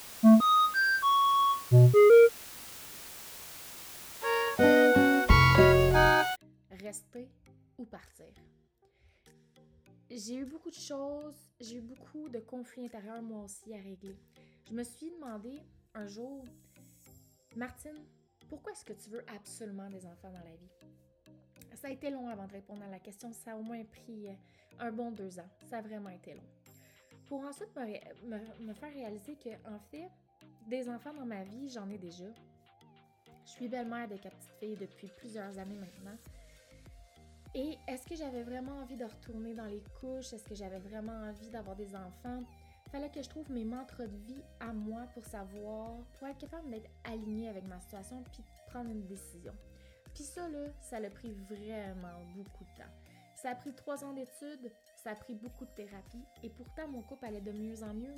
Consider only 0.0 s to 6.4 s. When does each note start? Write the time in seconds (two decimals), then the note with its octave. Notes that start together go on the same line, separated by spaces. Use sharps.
0.23 A3
0.40 D#6
0.74 G6
1.02 C#6
1.71 B2
1.94 G#4
2.10 A#4
4.23 A#4 C#5
4.59 B3 D4 D#5 F#5
4.96 C#4 F#4
5.29 F1 E4 A4 B5 C#6 F6
5.58 F#4 C#5 D#5
5.94 D#4 F#5 G#5